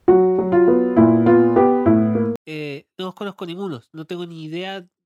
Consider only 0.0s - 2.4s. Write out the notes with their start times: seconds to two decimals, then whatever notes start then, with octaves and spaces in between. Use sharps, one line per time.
0.08 F#3 F#4
0.39 F#3
0.52 F4
0.68 B3
0.96 A#2 E4
1.26 B3 F4
1.56 B3 G4
1.86 A2 E4
2.15 A#3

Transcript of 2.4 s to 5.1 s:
eh, no los conozco ninguno. No tengo ni idea.